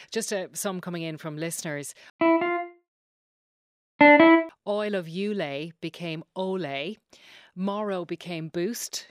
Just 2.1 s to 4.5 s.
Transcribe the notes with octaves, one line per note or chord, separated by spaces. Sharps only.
E4
F4
D4
E4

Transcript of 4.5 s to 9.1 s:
Oil of Ulay became Olay. Moro became Boost.